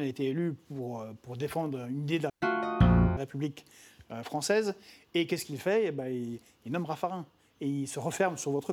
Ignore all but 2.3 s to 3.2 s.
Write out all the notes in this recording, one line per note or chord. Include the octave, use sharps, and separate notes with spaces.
A3 F4 F#4
D#5
A#1 F2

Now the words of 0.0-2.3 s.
il a été élu pour, euh, pour défendre une idée de la